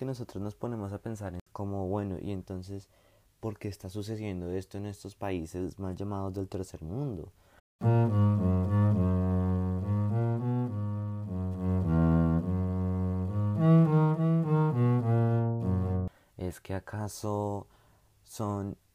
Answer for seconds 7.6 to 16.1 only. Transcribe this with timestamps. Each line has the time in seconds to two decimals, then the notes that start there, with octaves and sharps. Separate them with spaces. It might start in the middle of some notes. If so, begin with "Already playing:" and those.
7.82 A#2
8.11 G#2
8.40 F#2
8.69 G#2
8.98 F#2
9.84 G#2
10.13 A#2
10.42 B2
10.71 G#2
11.29 F#2
11.57 F#2
11.86 E2
12.44 F#2
13.31 G#2
13.59 E3
13.89 D#3
14.18 E3
14.47 D#3
14.76 B2
15.04 A#2
15.62 F#2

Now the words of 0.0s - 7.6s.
nosotros nos ponemos a pensar en como, bueno, y entonces, ¿por qué está sucediendo esto en estos países mal llamados del tercer mundo?